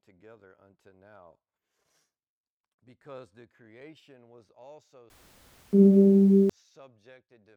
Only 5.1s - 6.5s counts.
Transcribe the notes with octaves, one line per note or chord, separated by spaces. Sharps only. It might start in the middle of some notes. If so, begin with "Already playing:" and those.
G3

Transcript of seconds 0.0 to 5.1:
together unto now. Because the creation was also